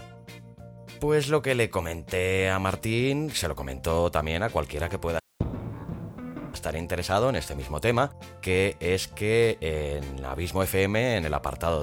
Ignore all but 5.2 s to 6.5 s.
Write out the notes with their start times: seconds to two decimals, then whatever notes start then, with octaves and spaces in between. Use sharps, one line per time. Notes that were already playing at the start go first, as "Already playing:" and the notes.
5.40 G#2 D3
5.52 D2 A2 G3 C#4
5.71 D2
5.88 G#2 E3
6.18 B3
6.36 F#1 D3 F3 D4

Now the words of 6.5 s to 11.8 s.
estar interesado en este mismo tema, que es que en Abismo FM, en el apartado